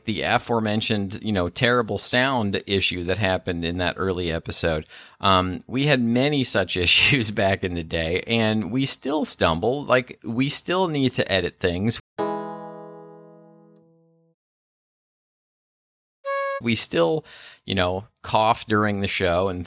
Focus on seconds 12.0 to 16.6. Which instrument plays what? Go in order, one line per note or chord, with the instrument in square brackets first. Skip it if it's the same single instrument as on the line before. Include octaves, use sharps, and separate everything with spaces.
[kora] E3 [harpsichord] G#3
[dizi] C#5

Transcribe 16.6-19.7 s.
We still, you know, cough during the show and